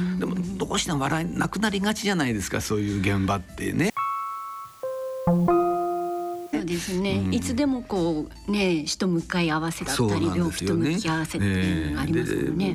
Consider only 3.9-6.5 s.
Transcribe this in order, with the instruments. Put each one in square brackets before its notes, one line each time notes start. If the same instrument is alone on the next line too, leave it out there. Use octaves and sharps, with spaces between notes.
[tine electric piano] C#6 E6
C5
[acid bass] F3
[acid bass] F4 [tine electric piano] F5 D#6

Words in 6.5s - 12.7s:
そうですね、うん、いつでもこうね人向かい合わせだったり、ね、病気と向き合わせっていうのがありますもんね。